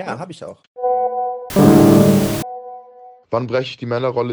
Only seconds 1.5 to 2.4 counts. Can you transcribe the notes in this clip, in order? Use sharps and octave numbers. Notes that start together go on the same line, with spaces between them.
A2 D3 G3 G#3